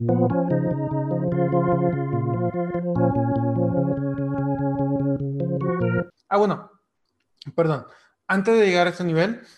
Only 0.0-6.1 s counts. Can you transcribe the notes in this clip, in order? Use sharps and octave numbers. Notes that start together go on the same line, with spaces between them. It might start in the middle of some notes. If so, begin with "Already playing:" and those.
Already playing: A#2
F3 B3
F3 C#4
C#3 D#4
C#3
C#3
F3
C#3 F4
F3
C#3
C#3
A#2
F3
F3
F3
A#2 C#4
A#2
A#2
F3
C#3
C#3
C#3
C#3
C#3
C#3
C#3
C#3
F3
F3 F#4
A#2 A#4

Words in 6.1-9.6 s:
Ah, bueno, perdón. Antes de llegar a ese nivel,